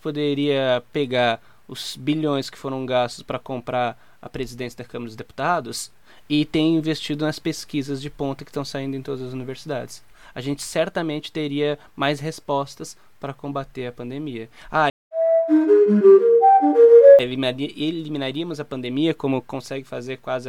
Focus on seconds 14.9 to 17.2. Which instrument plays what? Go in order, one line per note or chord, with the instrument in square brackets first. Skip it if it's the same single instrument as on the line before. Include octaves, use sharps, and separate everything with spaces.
[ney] E5
D#4
G#4
G#3
G4
A#4
G5
D4
A#4
A#4
C#5